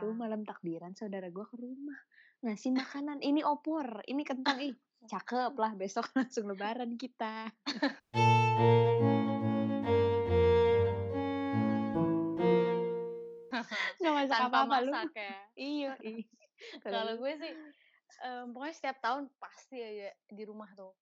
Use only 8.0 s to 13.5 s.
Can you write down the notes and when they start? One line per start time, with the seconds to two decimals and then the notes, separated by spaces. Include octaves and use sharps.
8.14 A#2 A4
8.57 A#2 A#3
8.99 A2 C#4
9.41 A2 C#4
9.84 G2 A#3
10.26 F2 A#3
10.68 G2
11.10 C#4
11.53 A2
11.95 E3
12.37 F3 A#3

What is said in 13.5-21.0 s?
Nggak masak Tanpa apa-apa lu. masak ya. Iya, ih. Kalau gue sih em, pokoknya setiap tahun pasti aja di rumah tuh